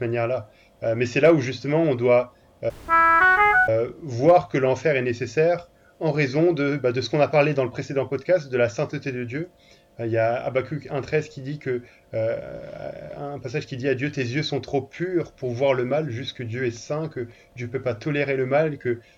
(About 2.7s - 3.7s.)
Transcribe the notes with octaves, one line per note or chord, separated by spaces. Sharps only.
E4
F#4
G#4
F#5